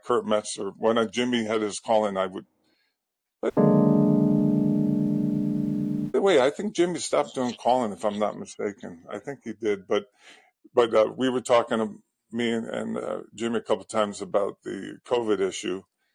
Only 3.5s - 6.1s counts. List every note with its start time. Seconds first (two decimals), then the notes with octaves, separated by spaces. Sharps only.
3.57 D3 D#3 F#3 G#3 A#3 D4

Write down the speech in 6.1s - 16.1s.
the way, I think Jimmy stopped doing calling, if I'm not mistaken. I think he did, but but uh, we were talking to me and, and uh, Jimmy a couple times about the COVID issue,